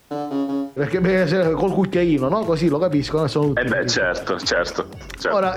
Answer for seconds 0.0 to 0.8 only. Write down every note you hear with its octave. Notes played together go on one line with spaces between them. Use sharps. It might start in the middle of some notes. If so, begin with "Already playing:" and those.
D3
C#3
C#3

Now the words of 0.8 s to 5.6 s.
perché col cucchiaino, no? Così lo capiscono. Sono eh beh certo certo, certo. Ora,